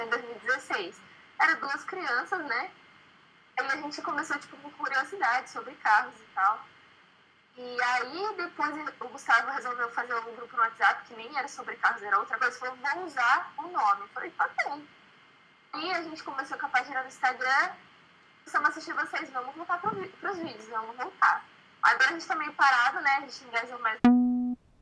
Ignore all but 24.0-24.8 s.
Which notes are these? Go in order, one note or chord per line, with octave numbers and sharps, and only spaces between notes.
B3